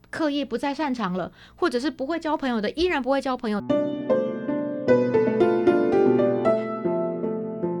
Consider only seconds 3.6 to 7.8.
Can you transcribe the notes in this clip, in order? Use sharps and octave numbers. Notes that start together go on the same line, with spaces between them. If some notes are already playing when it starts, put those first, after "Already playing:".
Already playing: B2
D4 D5
A3 C5
D4
B2 B4
A4
A3
F4
D4 F4
G4
B2
D5
A3 E5
F3
A3
F3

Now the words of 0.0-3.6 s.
刻意不再擅长了，或者是不会交朋友的，依然不会交朋友。